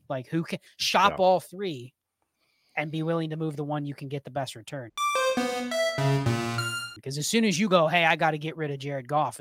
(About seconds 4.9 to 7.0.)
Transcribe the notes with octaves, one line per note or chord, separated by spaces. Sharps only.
D6
C5
B3
E5
C#3
A#2
F6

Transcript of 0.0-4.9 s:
Like who can shop Yeah. all three and be willing to move the one you can get the best return?